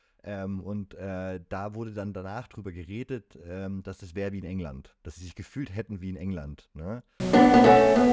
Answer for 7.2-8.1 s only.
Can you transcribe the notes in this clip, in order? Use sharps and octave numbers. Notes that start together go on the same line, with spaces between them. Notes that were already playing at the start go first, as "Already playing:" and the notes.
Already playing: B2 F#3
B3 D4
B3
A3 C#4
B3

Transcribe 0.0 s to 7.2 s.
Ähm, und äh, da wurde dann danach drüber geredet, ähm, dass das wäre wie in England, dass sie sich gefühlt hätten wie in England. Ne?